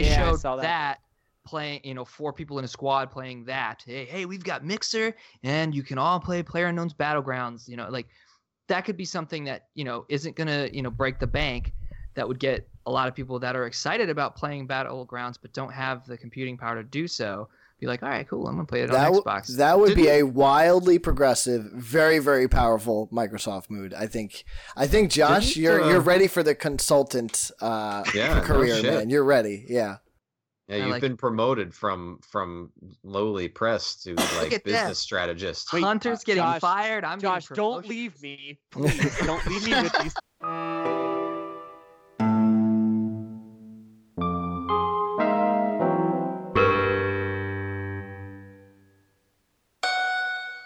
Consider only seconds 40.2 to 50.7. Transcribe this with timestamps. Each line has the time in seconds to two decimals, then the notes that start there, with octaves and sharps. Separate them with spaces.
40.44 E3 D5 D#6
40.85 G4 B4
42.20 A2
44.17 F2 D6
44.69 G#4 C6
45.18 G#3 A#3 D#4 E5 F5
45.80 E3 F#3 C4
46.55 G2 G4 A#4 B4
49.83 F#5